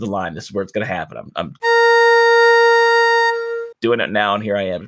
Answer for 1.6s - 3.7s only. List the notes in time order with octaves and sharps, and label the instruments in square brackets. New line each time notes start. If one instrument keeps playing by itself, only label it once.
[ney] A#4 [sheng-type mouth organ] A#5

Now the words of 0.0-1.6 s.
line. This is where it's going to happen. I'm, I'm